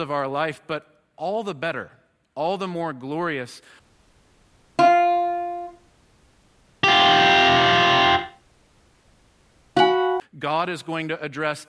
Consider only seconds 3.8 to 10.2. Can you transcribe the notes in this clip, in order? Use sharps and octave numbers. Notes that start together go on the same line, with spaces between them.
F4
F4 G4
F#4 F5 G#5 B5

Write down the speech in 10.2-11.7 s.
God is going to address